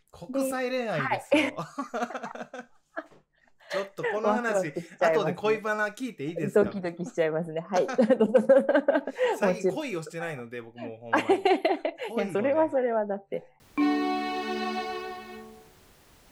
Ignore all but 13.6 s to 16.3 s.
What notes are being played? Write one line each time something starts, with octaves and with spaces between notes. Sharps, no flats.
A3 D4 F#4